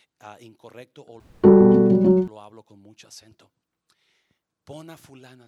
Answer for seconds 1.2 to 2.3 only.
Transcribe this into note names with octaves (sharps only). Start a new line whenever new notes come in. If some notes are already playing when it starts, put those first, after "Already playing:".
G3 F#4 A4
B2
G3
F#3
F#3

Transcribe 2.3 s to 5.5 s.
lo hablo con mucho acento. Pon a fulana